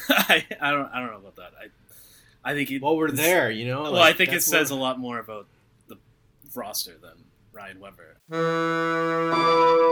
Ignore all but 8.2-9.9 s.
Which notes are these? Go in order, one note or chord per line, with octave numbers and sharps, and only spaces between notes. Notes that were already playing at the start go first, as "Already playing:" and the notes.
E3
E4 B4 D6